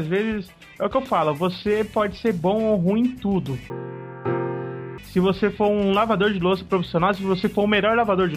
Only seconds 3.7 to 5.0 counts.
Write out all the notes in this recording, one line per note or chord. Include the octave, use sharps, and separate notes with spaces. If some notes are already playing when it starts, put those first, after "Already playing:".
Already playing: C3 F3 A#3
C3 F3 A#3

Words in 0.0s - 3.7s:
Às vezes, é o que eu falo, você pode ser bom ou ruim em tudo.